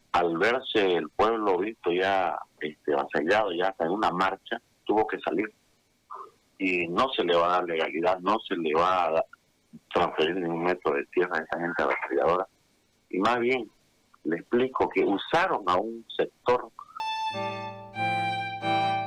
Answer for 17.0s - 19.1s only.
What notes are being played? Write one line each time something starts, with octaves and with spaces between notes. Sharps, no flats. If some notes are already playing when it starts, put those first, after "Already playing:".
Already playing: A5
A2 G3
A2 F3 G5
A2 E3 G3 G5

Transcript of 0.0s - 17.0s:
al verse el pueblo visto ya este avasallado ya hasta en una marcha tuvo que salir. Y no se le va a dar legalidad no se le va a transferir ningún metro de tierra a esa gente avasalladora. Y más bien, le explico que usaron a un sector,